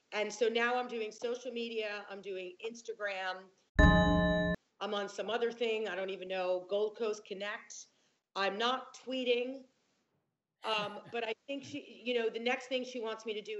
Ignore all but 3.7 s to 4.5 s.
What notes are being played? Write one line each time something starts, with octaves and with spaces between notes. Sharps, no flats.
F3 G#3 D4 A6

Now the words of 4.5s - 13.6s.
i'm on some other thing i don't even know gold coast connect. I'm not tweeting um, but i think she you know the next thing she wants me to do